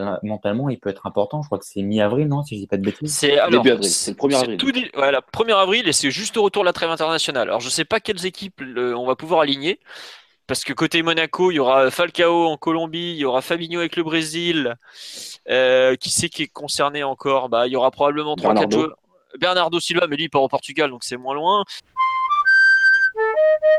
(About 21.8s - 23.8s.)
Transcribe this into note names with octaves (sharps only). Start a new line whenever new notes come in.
C6
D6
G6
A4
D#5
D#5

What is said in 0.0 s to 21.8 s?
mentalement, il peut être important. Je crois que c'est mi-avril, non Si je dis pas de bêtises? C'est début avril. C'est le 1er avril. Tout dit, voilà, 1er avril et c'est juste au retour de la trêve internationale. Alors je sais pas quelles équipes on va pouvoir aligner. parce que côté Monaco, il y aura Falcao en Colombie, il y aura Fabinho avec le Brésil. Euh, qui c'est qui est concerné encore? Bah, il y aura probablement trois quatre joueurs. Bernardo Silva, mais lui il part au Portugal, donc c'est moins loin.